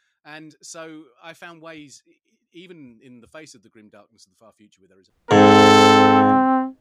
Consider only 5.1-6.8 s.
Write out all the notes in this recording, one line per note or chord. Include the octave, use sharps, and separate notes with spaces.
G#2 C4 A4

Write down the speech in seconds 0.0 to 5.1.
And so I found ways, even in the face of the grim darkness of the far future where there is